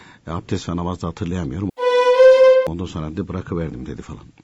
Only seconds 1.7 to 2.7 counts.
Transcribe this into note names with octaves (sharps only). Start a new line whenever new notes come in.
B4
C5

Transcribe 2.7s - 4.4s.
Ondan sonra de bırakıverdim dedi falan.